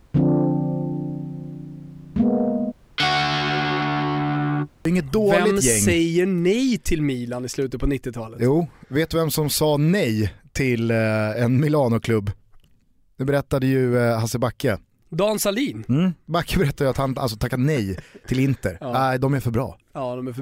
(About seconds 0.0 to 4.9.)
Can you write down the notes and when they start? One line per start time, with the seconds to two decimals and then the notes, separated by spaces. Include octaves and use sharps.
0.14 D3 F3 C4 D4
2.16 G#3 A#3 B3
3.00 D3 F#4